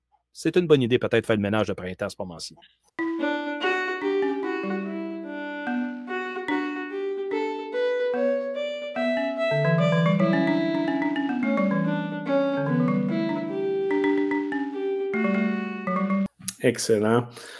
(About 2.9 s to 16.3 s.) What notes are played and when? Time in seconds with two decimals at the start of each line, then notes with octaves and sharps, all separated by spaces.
2.99 E4
3.19 D4
3.61 F#4
4.02 D4 G4
4.22 C#4
4.43 E4 F#4
4.63 G3
4.84 E4
5.25 D4
5.67 B3
6.08 F#4
6.48 D4 F#4
6.90 G4
7.31 D4 A4
7.73 B4
8.14 B3 C#5
8.55 D5
8.96 B3 E5
9.17 C#4
9.38 E5
9.51 D3
9.65 E3
9.78 F#3 D5
9.92 E3
10.06 G3
10.19 F#3 E4
10.33 C#4
10.47 D4
10.75 D4
10.88 C#4
11.02 D4
11.16 C#4
11.29 B3
11.43 A3 C#4
11.57 G3
11.71 E3
11.85 D4
12.26 C#4
12.57 D3
12.66 E3 B3
12.80 F#3
12.88 G3
13.09 A3 E4
13.29 D4
13.49 G4
13.91 D4
14.04 D4
14.18 D4
14.31 D4
14.52 C#4
14.72 G4
15.14 A3 F#4
15.24 G3
15.34 A3
15.87 F#3
15.96 G3
16.10 G3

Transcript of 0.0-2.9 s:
c'est une bonne idée peut-être faire le ménage de printemps à ce moment-ci.